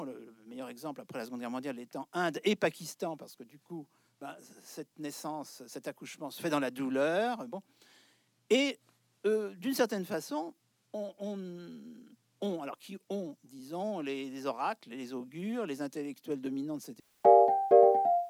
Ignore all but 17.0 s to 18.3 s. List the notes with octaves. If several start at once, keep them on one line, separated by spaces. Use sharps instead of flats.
G4 A#4 D5 F5 G#5
G5
G4 A#4 D5 F5
G5
G5
F5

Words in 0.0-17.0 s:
Le, le meilleur exemple après la Seconde Guerre mondiale étant Inde et Pakistan, parce que du coup, ben, cette naissance, cet accouchement se fait dans la douleur. Bon. Et euh, d'une certaine façon, on, on- on- alors qui ont, disons, les, les oracles, les augures, les intellectuels dominants de cette